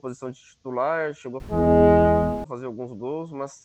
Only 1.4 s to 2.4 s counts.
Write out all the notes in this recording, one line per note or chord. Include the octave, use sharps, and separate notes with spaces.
E2 G#3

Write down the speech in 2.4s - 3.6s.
a fazer alguns gols, mas